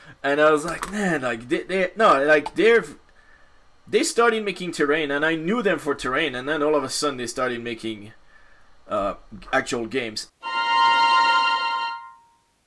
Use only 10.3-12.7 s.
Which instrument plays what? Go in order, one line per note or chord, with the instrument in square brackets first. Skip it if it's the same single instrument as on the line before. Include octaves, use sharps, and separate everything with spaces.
[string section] A#5 C6 F6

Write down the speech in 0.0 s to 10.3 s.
And I was like, man, like they, they no, like they're they started making terrain, and I knew them for terrain, and then all of a sudden they started making uh, actual games,